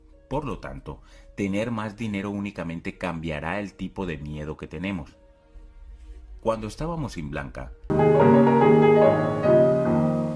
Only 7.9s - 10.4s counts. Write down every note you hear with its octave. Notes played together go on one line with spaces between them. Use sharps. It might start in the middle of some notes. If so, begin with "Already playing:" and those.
Already playing: F1 D#2 D#3 G#3
G#4
C#5
D#2 C#3 A#3 A#4
C#5
A#4
D#2 D#3 A#3 G#4
G#4
D#5
A#1 G#2 D#3 G#3 C#5
D#2 C#3 F3 D#5
F2 D#3 A#3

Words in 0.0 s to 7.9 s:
Por lo tanto, tener más dinero únicamente cambiará el tipo de miedo que tenemos. Cuando estábamos sin Blanca,